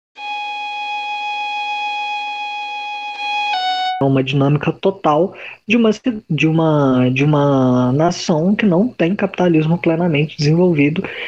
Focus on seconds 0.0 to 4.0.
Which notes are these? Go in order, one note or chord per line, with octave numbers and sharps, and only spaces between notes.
G#5
G#5
F#5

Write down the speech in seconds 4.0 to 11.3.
Uma dinâmica total de uma, de uma, de uma nação que não tem capitalismo plenamente desenvolvido